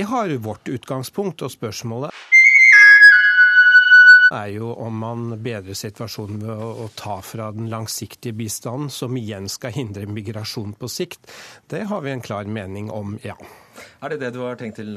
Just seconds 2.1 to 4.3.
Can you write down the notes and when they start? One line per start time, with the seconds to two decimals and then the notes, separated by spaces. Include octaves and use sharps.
2.32 C7
2.45 C#7
2.57 C7
2.73 G#6
3.12 F#6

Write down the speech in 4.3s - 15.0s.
er jo om man bedrer situasjonen ved å ta fra den langsiktige bistanden, som igjen skal hindre migrasjon på sikt. Det har vi en klar mening om, ja. Er det det du har tenkt til,